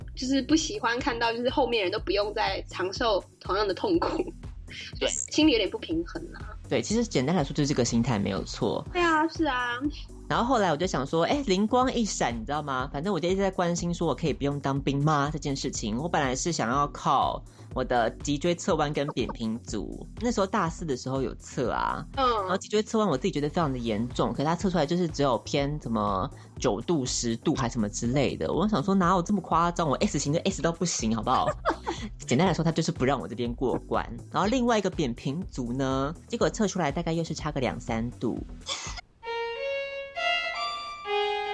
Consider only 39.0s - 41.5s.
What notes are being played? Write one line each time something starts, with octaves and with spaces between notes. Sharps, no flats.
A#4
C#5
E5 F5
D6
G#4 G5